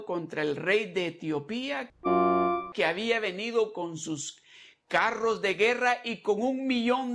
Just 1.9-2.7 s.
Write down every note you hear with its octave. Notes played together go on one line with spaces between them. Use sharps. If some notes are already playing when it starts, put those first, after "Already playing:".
F#2 F4 D6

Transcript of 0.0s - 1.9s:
contra el rey de Etiopía,